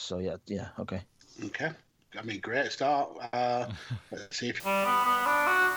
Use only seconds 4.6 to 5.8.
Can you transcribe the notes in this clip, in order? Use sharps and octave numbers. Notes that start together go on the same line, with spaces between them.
G3
B3
B3
D4
F#4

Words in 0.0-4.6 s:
So yeah, yeah, okay. Okay. I mean, great start. Uh, let's see if